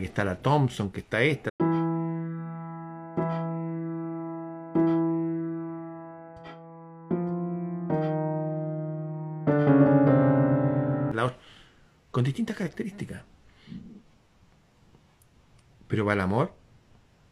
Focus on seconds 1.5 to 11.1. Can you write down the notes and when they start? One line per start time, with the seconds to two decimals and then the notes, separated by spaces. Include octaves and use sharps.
1.60 E3 E4
3.17 E3 E4
4.75 E3 E4
7.11 F3 F4
7.90 D#3 D#4
9.47 D3 D4
9.67 C#3 C#4
9.80 D4
9.86 C#3 C#4
10.07 C3 C4